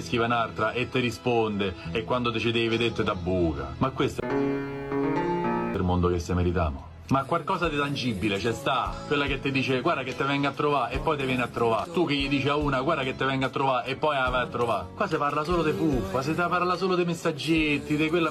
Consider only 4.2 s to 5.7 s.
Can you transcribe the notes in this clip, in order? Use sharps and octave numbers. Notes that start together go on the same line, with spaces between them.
B2
C#3
C#3
D#3
F3
A#2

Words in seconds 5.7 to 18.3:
è il mondo che se meritiamo. Ma qualcosa di tangibile c'è sta, quella che ti dice guarda che ti venga a trovare e poi ti viene a trovare. Tu che gli dici a una guarda che ti venga a trovare e poi la vai a trovare. Qua si parla solo di fuffa, si parla solo dei messaggetti, di quella